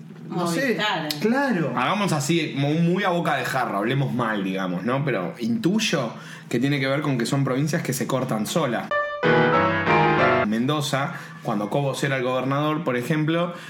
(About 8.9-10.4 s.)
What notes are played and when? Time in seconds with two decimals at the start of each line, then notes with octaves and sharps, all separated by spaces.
8.91 D5
9.23 B2 D#3 E3 A#3 G#4 B4
9.53 G2 E3 C#5 A#5 E6
9.86 D2 D#3 G#3 F4 A#5 D7
10.17 G1 B2 C5 D5 E5 F5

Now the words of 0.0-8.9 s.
no sé, claro. Hagamos así, como muy a boca de jarro, hablemos mal, digamos, ¿no? Pero intuyo que tiene que ver con que son provincias que se cortan solas.